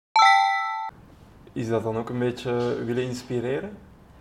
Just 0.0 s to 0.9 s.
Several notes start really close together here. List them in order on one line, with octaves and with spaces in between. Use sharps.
A5 E6 G5 B6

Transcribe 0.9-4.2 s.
Is dat dan ook een beetje willen inspireren?